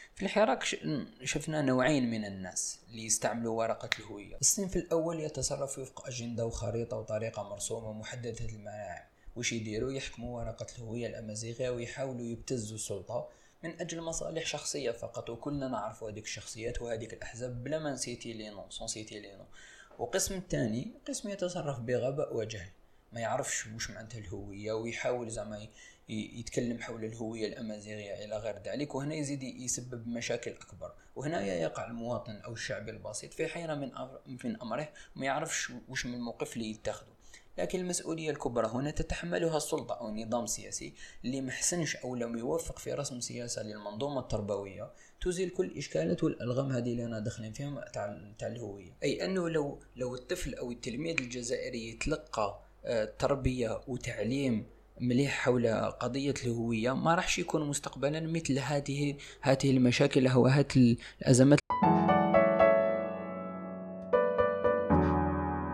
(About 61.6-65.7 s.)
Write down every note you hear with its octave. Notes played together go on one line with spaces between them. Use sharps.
B5
F#2 E3 G#3 F#5 A5
D5 F#5
C#5 E5
C#5 E5
B4 D5
B4 D5
B4 D5
E2 D3 F#3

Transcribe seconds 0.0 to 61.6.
في الحراك شفنا نوعين من الناس اللي يستعملوا ورقة الهوية. الصنف الأول يتصرف وفق أجندة وخريطة وطريقة مرسومة محددة المعالم وش يديروا؟ يحكموا ورقة الهوية الأمازيغية ويحاولوا يبتزوا السلطة. من أجل مصالح شخصية فقط وكلنا نعرف هذيك الشخصيات وهذيك الأحزاب بلا ما ن citer les noms sans citer les noms وقسم الثاني قسم يتصرف بغباء وجهل. ما يعرفش وش معناتها الهوية ويحاول زعما يتكلم حول الهوية الأمازيغية إلى غير ذلك وهنا يزيد يسبب مشاكل أكبر. وهنا يقع المواطن أو الشعب البسيط في حيرة من من أمره ما يعرفش وش من الموقف اللي يتخذه. لكن المسؤولية الكبرى هنا تتحملها السلطة أو النظام السياسي اللي محسنش أو لم يوفق في رسم سياسة للمنظومة التربوية. تزيل كل الإشكالات والألغام هذه اللي أنا داخلين فيها تاع الهوية. أي أنه لو لو الطفل أو التلميذ الجزائري يتلقى تربية وتعليم مليح حول قضية الهوية ما راحش يكون مستقبلا مثل هذه هذه المشاكل أو هذه الأزمات